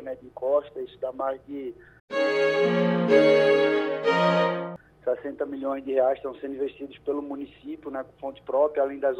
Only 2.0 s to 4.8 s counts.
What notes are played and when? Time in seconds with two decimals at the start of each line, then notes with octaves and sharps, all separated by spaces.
2.12 D#3 C#4 G#4 C#5
2.60 F3 A#3 C#4
3.08 D#3 C#4 G#4 C#5
3.55 D#3 C#4
4.04 F3 C#4 A#4 D#5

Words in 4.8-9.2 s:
60 milhões de reais estão sendo investidos pelo município, né, com fonte própria, além das